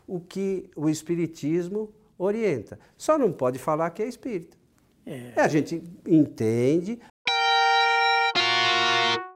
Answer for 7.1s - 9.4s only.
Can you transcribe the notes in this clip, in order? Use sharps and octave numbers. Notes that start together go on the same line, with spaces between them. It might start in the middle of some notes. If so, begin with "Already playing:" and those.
A#4 G5
F4 F#4 A#4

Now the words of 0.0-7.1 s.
o que o espiritismo orienta. Só não pode falar que é espírita. É. A gente entende,